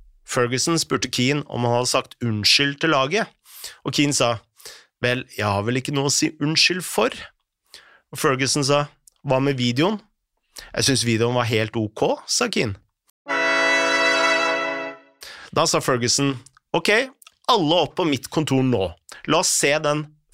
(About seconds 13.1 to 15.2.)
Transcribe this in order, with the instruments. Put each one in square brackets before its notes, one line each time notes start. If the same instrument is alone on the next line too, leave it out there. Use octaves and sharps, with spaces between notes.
[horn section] C#3 E3 C#4 B4 E5